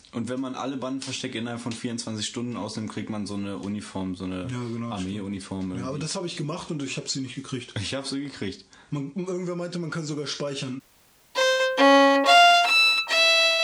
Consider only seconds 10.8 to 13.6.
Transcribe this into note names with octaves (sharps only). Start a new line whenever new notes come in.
C5
C#4
F5
E6
E5